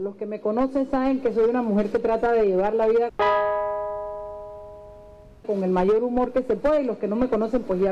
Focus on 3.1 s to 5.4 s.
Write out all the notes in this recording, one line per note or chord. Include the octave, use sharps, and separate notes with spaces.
G#4 D#5 G#5 B5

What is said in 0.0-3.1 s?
Los que me conocen saben que soy una mujer que trata de llevar la vida